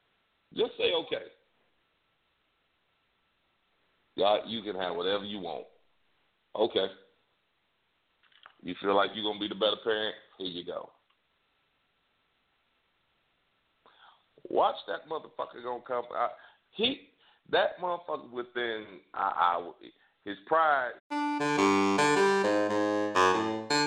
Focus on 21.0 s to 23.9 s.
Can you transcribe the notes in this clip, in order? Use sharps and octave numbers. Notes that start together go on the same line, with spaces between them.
D4
D3
G2
D3
G3
G#2
G#2
F#2
A2
D3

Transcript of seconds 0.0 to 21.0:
Just say okay. God, you can have whatever you want. Okay. You feel like you're gonna be the better parent? Here you go. Watch that motherfucker gonna come. I, he that motherfucker within I, I his pride.